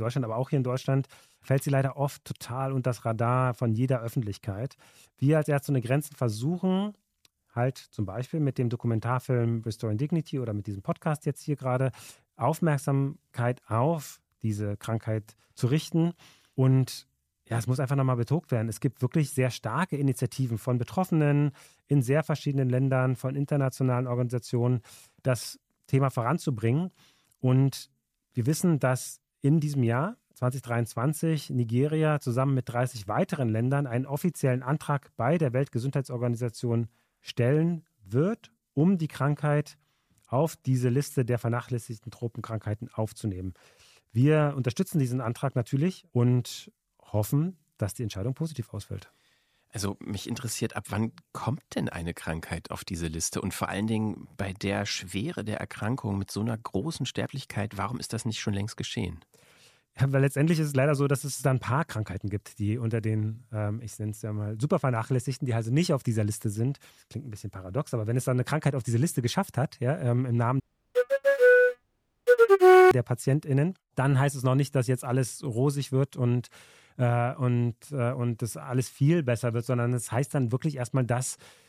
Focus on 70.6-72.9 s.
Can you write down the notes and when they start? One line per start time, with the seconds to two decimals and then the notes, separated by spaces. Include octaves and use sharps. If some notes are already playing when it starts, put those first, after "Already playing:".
70.96 B4
71.10 C#5
71.25 C#5
71.40 B4
72.28 B4
72.38 A#4
72.49 G4
72.60 F#4